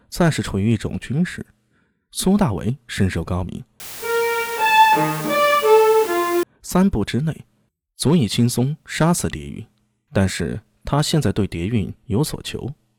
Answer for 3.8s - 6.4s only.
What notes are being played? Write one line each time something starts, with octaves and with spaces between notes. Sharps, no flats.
A#4
A5
D#3
D5
A4
F4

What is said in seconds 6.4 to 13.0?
三步之内足以轻松杀死蝶韵。但是他现在对蝶韵有所求，